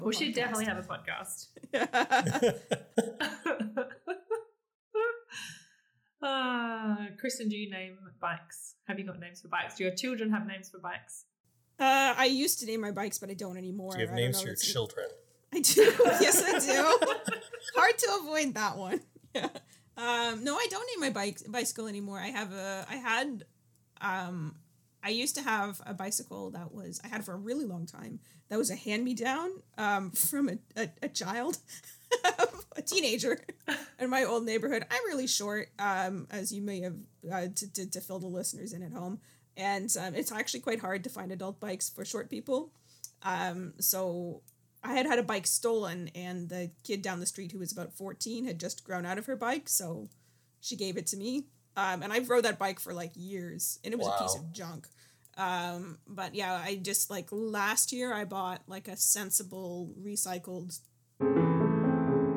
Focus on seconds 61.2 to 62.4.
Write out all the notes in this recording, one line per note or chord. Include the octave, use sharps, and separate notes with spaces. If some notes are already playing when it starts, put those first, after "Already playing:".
Already playing: C#3 A3 C4
E3
A3
C4
C#3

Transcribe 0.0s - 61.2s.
Well, she podcast. definitely have a podcast. uh, Kristin, do you name bikes? Have you got names for bikes? Do your children have names for bikes? Uh, I used to name my bikes, but I don't anymore. Do you have I names for your it's- children? I do. yes, I do. Hard to avoid that one. Yeah. Um, no, I don't need my bike bicycle anymore. I have a. I had. Um, I used to have a bicycle that was I had for a really long time. That was a hand me down um, from a, a, a child, a teenager in my old neighborhood. I'm really short, um, as you may have uh, to, to to fill the listeners in at home, and um, it's actually quite hard to find adult bikes for short people. Um, so I had had a bike stolen, and the kid down the street who was about 14 had just grown out of her bike, so she gave it to me. Um, and I rode that bike for like years, and it was a piece of junk. Um, but yeah, I just like last year I bought like a sensible recycled